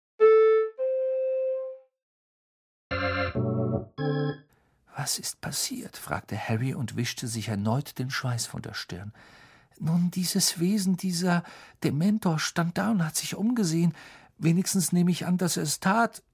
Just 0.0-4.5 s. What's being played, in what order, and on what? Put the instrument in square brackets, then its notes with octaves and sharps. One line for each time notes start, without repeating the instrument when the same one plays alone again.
[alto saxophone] A4
C5
[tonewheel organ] F#2 C5 D5 F5 E6 F6
G2 B2 F#3 A3
D3 C4 G#6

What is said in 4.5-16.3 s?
Was ist passiert? fragte Harry und wischte sich erneut den Schweiß von der Stirn. Nun, dieses Wesen, dieser Dementor, stand da und hat sich umgesehen. Wenigstens nehme ich an, dass er es tat.